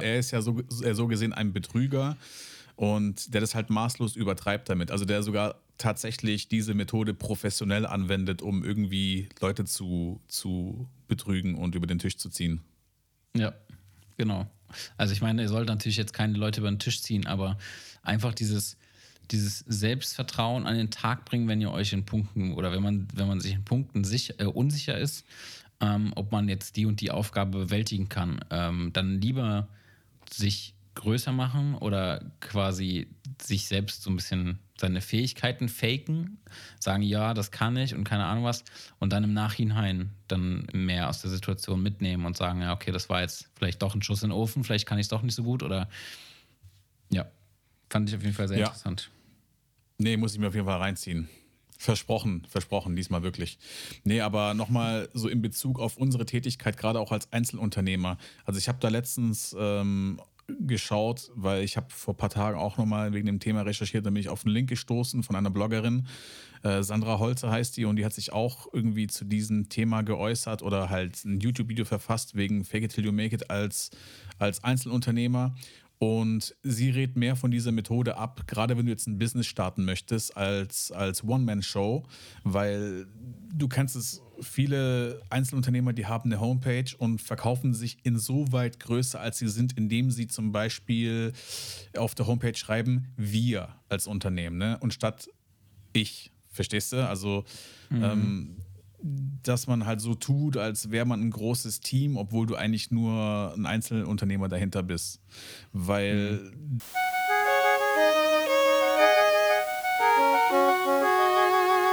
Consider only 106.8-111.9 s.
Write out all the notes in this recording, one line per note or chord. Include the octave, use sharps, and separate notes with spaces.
F#5
F#5
G#4
C#5 F#5
G#4
G#4
D#4 D#5
D#4
D#4
D#4 C#5
D#4
F#5
G#4 D#5
G#4
G#4
F#5
F#5
F#5
G#4 A#4
C#4
F#5
C#4 F#4
F#5
C#4
F#4 G#4
D#5
G#4
G#4
G#4